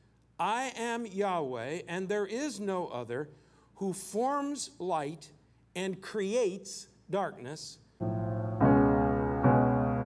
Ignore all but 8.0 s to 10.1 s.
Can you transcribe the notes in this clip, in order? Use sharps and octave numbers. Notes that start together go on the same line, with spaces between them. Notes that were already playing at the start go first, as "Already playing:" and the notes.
Already playing: B1 A2 F3
C#2 B2 G#3 C#4
C#2 B2 G#3 C#4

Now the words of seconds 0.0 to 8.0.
I am Yahweh, and there is no other, who forms light and creates darkness,